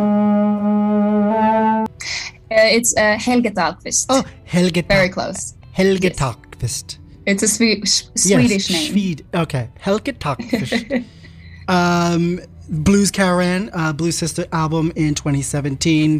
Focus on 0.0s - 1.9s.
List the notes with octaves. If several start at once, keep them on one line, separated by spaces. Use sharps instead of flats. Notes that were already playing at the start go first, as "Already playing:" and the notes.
Already playing: G#3
G#3
A3